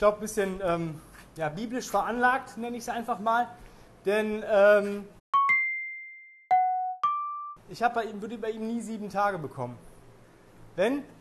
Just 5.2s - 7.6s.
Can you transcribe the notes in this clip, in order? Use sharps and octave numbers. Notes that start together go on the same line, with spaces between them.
C#6
C7
F#5
D6